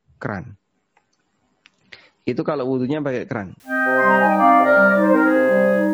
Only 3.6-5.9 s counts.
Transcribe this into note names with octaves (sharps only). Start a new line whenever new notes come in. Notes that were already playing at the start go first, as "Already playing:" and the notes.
C4 D#5 G5
C3
G3 C6
A#5
D#4 G#5
G5
C4 D5 F5
C3
A#4 D5
G3
D5
D#4
C5
C4 A#4
G#4 C5
C3
G3
D#4